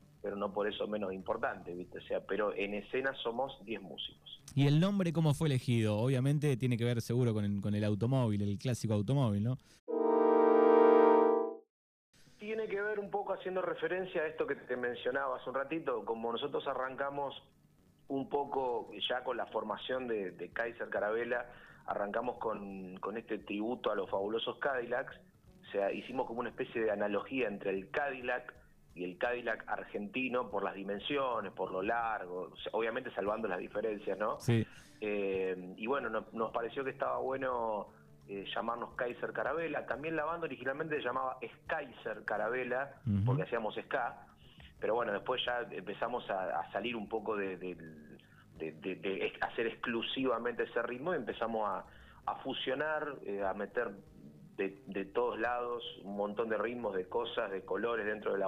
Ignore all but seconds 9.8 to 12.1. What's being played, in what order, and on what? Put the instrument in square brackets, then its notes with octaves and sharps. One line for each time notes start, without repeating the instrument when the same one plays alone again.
[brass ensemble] A#3 D#4 E4 G4 A4 A#4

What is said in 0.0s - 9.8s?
pero no por eso menos importante, ¿viste? O sea, pero en escena somos 10 músicos. ¿Y el nombre cómo fue elegido? Obviamente tiene que ver seguro con el, con el automóvil, el clásico automóvil, ¿no?